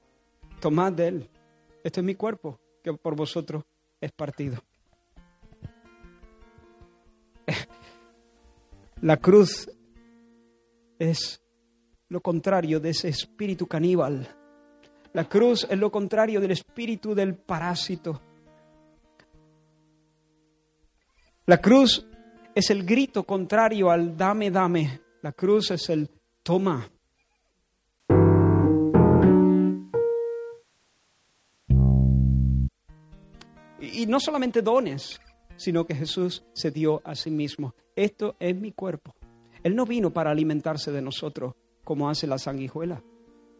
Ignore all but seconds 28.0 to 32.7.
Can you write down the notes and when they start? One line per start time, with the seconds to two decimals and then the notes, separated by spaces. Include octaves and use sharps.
28.10 G1 E3 F#4
28.64 D#3
28.94 F1 B1 F3 G#3
29.22 F#3 D4
29.94 A#4
31.70 C2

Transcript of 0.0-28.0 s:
tomad de él. Este es mi cuerpo que por vosotros es partido. La cruz es lo contrario de ese espíritu caníbal. La cruz es lo contrario del espíritu del parásito. La cruz es el grito contrario al dame, dame. La cruz es el toma.